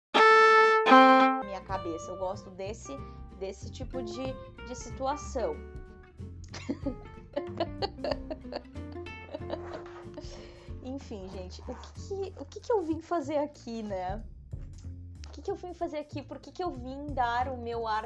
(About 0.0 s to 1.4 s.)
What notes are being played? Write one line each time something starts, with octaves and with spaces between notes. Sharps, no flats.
A4
C4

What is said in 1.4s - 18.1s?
minha cabeça? Eu gosto desse desse tipo de, de situação. Enfim, gente, o que, que, o que, que eu vim fazer aqui, né? O que, que eu vim fazer aqui? Por que, que eu vim dar o meu ar